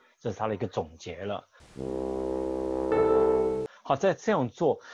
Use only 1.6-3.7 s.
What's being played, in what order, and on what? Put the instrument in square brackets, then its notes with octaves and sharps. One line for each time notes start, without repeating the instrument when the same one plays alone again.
[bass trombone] C2
[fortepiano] A4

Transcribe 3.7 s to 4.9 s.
好，再这样做。